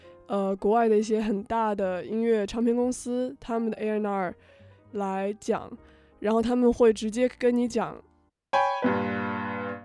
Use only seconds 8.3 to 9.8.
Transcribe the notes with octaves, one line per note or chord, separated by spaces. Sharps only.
C#5 G5 G#5 B5
G2 A#2 B4